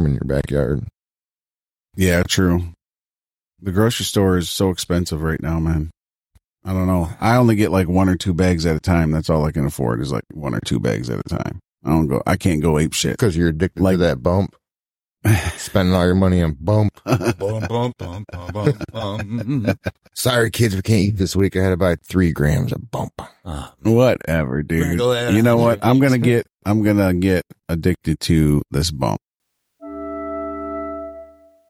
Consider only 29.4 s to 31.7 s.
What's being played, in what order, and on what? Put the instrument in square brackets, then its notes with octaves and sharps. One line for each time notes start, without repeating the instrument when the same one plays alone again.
[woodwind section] D2 D4 G4 E5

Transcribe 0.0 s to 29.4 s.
in your backyard. Yeah, true. The grocery store is so expensive right now, man. I don't know. I only get like one or two bags at a time. That's all I can afford is like one or two bags at a time. I don't go. I can't go ape shit. Because you're addicted Like- to that bump, spending all your money on bump. Bum, bum, bum, bum, bum, bum. Sorry, kids, we can't eat this week. I had to buy three grams of bump. Ah, Whatever, dude. You know what? I'm gonna get. I'm gonna get addicted to this bump.